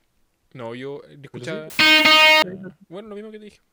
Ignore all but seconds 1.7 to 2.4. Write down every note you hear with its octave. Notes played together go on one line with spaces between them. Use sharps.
D#4
D#4